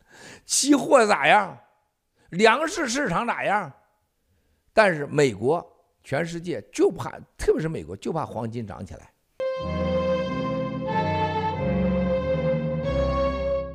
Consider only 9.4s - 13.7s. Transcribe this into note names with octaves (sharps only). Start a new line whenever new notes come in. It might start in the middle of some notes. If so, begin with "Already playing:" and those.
Already playing: C5
E2 D#3 F#3
C#2 C3 E3
F#2 D#3 F#3 A4
C#2 C#3 F#3 C5
D#2 C#3 E3
C2 C3 E3 C#5